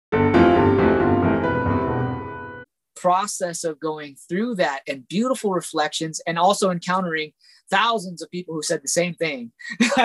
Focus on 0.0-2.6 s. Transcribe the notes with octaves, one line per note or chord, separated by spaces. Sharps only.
G1 A4
F2 C3 E3 A3 F4
G1 G4
F2 C3 E3 A3 F#4
G1 F4
F2 C3 E3 A3 A#4
E1 B4
E2 C3
E1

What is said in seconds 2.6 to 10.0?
process of going through that and beautiful reflections and also encountering thousands of people who said the same thing.